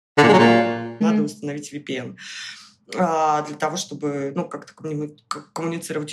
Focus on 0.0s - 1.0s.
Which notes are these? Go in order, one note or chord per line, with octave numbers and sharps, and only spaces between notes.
D3
A#2
G#3
F#3
A#2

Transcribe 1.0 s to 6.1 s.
надо установить VPN. а, для того, чтобы ну, как-то коммуницировать.